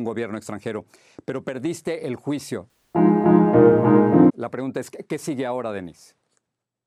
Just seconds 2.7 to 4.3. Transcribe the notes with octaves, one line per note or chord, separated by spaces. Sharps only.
F3 G#3 D#4
F3 G#3 D#4
A#2 G#3 D#4
A#2 G#3 D#4
D3 F3 C4 D#4